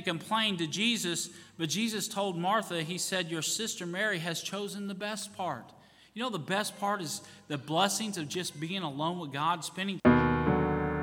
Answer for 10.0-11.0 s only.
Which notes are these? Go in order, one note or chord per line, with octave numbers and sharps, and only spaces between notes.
D#2 B2
D3 F#3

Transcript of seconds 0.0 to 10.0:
complain to Jesus. But Jesus told Martha, He said, Your sister Mary has chosen the best part. You know, the best part is the blessings of just being alone with God, spending